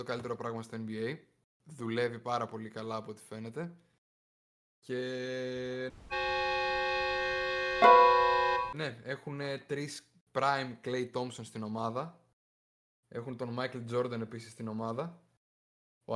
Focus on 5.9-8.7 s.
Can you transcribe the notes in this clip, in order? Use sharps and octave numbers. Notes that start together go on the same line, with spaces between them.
F#4 C5 G#5
B4 F5 B5 C#6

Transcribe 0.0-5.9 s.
καλύτερο πράγμα στο NBA. Δουλεύει πάρα πολύ καλά από ό,τι φαίνεται. Και